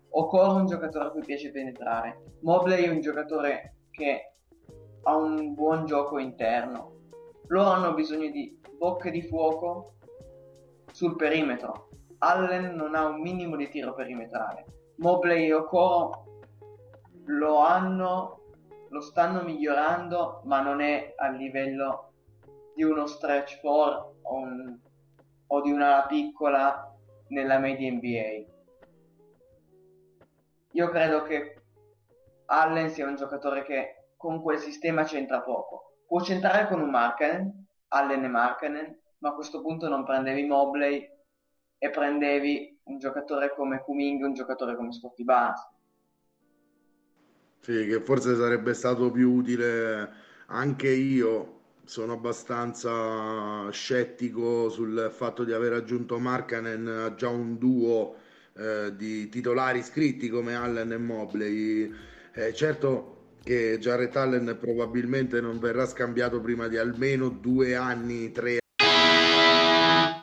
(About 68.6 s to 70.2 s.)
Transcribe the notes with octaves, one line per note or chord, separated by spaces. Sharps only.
E4 G#4